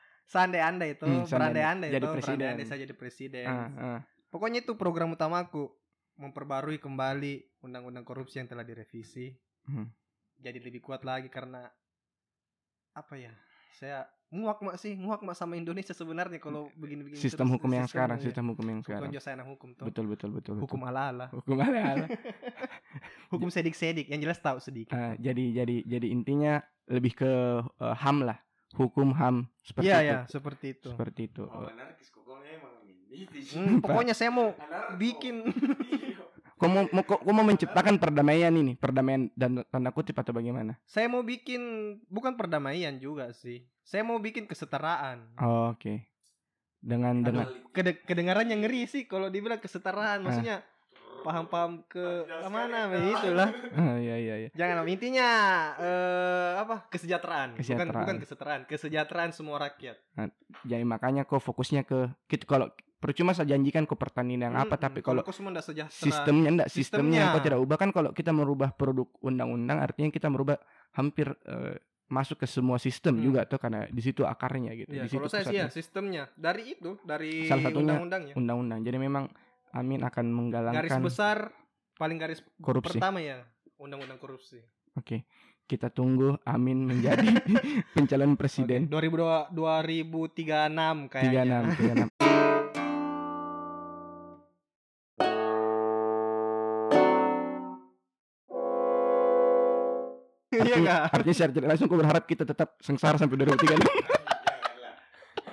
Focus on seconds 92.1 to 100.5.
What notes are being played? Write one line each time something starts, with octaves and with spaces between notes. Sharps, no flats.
D3 G3 G#3 D#4 E4
F2 D4
A2 F#4 C#5 D#5
F#3 C4 D4 F#4 A5
G#3 C4 F4 B4 C#5